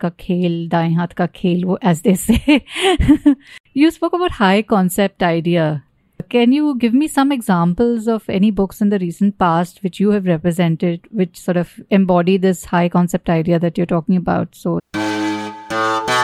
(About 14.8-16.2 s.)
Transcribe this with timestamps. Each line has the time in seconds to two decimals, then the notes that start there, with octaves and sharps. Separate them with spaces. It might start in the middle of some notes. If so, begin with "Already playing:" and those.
14.94 G#2
15.70 A2
16.08 B2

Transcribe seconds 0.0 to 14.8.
ka khel, dain hath ka khel, as they say. you spoke about high concept idea. Can you give me some examples of any books in the recent past which you have represented, which sort of embody this high concept idea that you're talking about, so